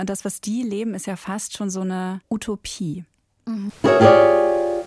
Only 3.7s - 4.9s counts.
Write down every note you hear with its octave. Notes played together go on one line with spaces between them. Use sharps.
E4 F#4 G#4 A#4 C#5 E5
F4 G4 G#4 A#4 C#5 D5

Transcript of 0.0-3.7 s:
Das, was die leben, ist ja fast schon so eine Utopie mhm.